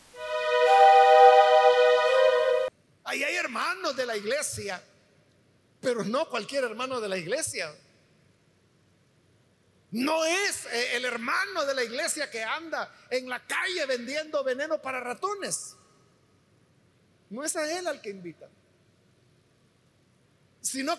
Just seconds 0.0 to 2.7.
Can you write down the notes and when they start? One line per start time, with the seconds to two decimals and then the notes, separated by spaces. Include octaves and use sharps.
0.12 B4 D#5
0.67 G5
2.06 C5